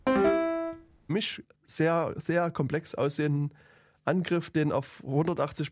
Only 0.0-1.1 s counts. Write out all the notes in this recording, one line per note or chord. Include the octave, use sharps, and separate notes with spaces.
C4
G3
E4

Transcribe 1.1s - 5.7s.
mich sehr, sehr komplex aussehenden Angriff, den auf 180